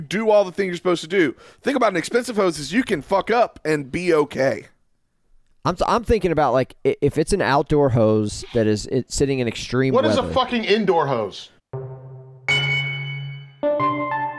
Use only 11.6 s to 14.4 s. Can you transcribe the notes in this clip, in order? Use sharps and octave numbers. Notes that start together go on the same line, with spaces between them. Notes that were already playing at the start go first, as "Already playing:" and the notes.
C3
C#3 C#7 F#7
D4
C3 C6
A5